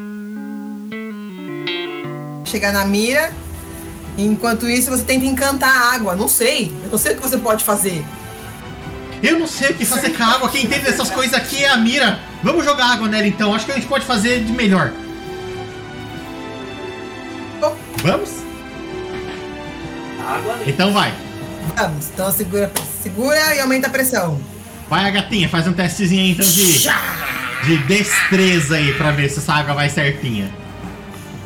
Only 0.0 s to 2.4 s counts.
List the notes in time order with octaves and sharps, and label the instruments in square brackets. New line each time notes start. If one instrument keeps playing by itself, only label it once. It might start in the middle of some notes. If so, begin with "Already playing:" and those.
Already playing: [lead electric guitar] G#3
[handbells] C#4
[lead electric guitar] A3
G#3
F#3
[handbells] D4
[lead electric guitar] D3 [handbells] F4
[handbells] F#4
[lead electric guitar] F3
[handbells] F4
[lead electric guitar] D3 [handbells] D4
[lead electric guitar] D3 [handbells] B3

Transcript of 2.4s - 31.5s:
chegar na mira. Enquanto isso, você tenta encantar a água. Não sei. Eu não sei o que você pode fazer. Eu não sei o que fazer com a água. Quem entende dessas coisas aqui é a Mira. Vamos jogar água nela então. Acho que a gente pode fazer de melhor. Vamos? Água. Então vai. Vamos. Então segura, segura e aumenta a pressão. Vai a gatinha, faz um testezinho aí então de, de destreza aí pra ver se essa água vai certinha.